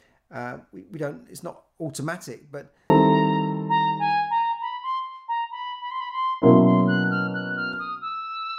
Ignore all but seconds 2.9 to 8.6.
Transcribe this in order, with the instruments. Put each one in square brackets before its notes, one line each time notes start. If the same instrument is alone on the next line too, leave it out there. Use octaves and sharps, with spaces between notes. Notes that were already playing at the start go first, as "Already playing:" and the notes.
Already playing: [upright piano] D#3 G3 C4 E4 A4 [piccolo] A#5
[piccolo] A#5
G#5
A#5
B5
C6
A#5
B5
B5
C6
B5
C6
[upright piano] B2 F#3 A#3 C#4 E4 [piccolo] C6
[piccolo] C6
F#6
F6
F#6
F6
D#6
E6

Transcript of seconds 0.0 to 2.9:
Uh, we, we don't. It's not automatic, but